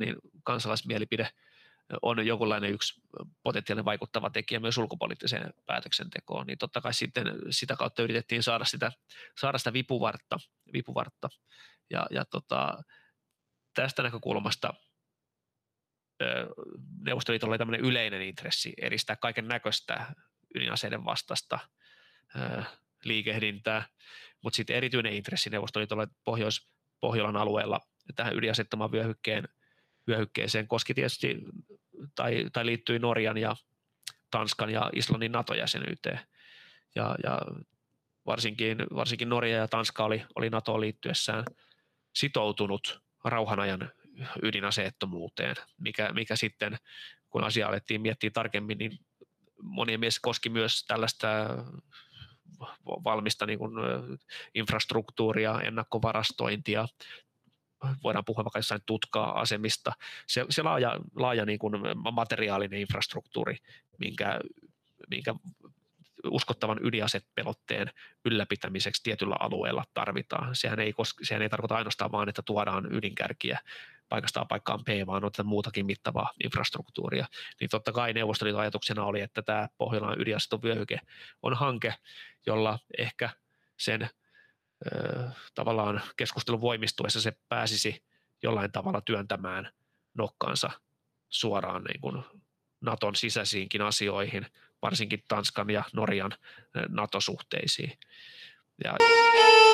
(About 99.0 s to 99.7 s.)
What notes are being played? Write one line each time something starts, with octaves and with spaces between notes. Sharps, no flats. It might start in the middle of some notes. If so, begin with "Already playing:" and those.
Already playing: A#4
A4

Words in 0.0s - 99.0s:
niin kansalaismielipide on jonkunlainen yksi potentiaalinen vaikuttava tekijä myös ulkopoliittiseen päätöksentekoon, niin totta kai sitten sitä kautta yritettiin saada sitä, saada sitä vipuvartta, vipuvartta. ja, ja tota, tästä näkökulmasta Neuvostoliitolla oli tämmöinen yleinen intressi edistää kaiken näköistä ydinaseiden vastasta liikehdintää, mutta sitten erityinen intressi Neuvostoliitolla Pohjois, Pohjolan alueella tähän ydinasettoman vyöhykkeen, vyöhykkeeseen koski tietysti tai, tai liittyi Norjan ja Tanskan ja Islannin NATO-jäsenyyteen. Ja, ja varsinkin, varsinkin Norja ja Tanska oli, oli NATOon liittyessään sitoutunut rauhanajan ydinaseettomuuteen, mikä, mikä sitten, kun asia alettiin miettiä tarkemmin, niin monien mielestä koski myös tällaista valmista niin kuin infrastruktuuria, ennakkovarastointia, voidaan puhua vaikka jossain tutkaa asemista, se, se laaja, laaja niin kuin materiaalinen infrastruktuuri, minkä, minkä uskottavan ydinasepelotteen ylläpitämiseksi tietyllä alueella tarvitaan. Sehän ei, koske, sehän ei tarkoita ainoastaan vaan, että tuodaan ydinkärkiä paikasta paikkaan P, vaan on muutakin mittavaa infrastruktuuria. Niin totta kai Neuvostoliiton ajatuksena oli, että tämä Pohjolan ydinaseton on hanke, jolla ehkä sen tavallaan keskustelun voimistuessa se pääsisi jollain tavalla työntämään nokkaansa suoraan niin kuin Naton sisäisiinkin asioihin, varsinkin Tanskan ja Norjan NATO-suhteisiin. Ja,